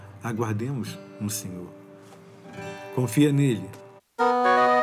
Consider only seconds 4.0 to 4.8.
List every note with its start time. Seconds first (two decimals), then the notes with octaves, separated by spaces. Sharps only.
4.19 B3 A#4
4.45 F#4 C#5
4.57 D#5